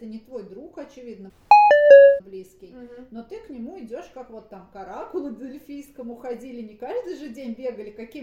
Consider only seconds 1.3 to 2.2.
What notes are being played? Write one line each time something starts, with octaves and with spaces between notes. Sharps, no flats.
G#5
D5
C#5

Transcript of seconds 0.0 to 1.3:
не твой друг, очевидно,